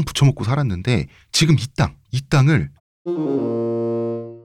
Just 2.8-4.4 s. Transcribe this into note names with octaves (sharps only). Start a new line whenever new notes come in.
F3
D#3
C#3
A#2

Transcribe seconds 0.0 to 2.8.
붙여먹고 살았는데, 지금 이 땅, 이 땅을